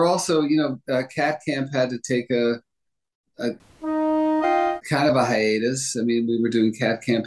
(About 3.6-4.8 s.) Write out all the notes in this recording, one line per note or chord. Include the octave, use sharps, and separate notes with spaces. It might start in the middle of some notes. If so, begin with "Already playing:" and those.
D#4
F4 D#5 F5 G5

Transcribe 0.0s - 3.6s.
also, you know, uh, Cat Camp had to take a, a